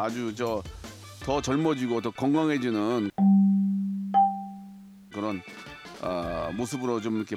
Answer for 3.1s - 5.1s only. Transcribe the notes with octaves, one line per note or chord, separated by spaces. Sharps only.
G3
G5